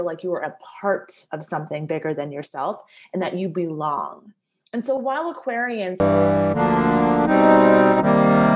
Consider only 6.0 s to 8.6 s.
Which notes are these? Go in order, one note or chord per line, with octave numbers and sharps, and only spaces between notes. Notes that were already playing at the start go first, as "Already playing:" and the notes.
Already playing: G2 E3 G3
D2 D3 F3 A#3 D4
B2 G3 C4 D#4
C3 D#3 G3 A#3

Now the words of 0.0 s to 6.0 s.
like you are a part of something bigger than yourself and that you belong. And so while Aquarians